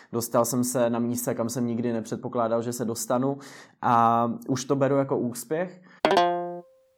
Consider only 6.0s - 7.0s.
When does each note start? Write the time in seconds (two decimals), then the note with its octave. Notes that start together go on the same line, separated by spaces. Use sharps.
6.05 D#3
6.11 G3
6.17 F3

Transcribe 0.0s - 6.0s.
dostal jsem se na místa, kam jsem nikdy nepředpokládal, že se dostanu. A už to beru jako úspěch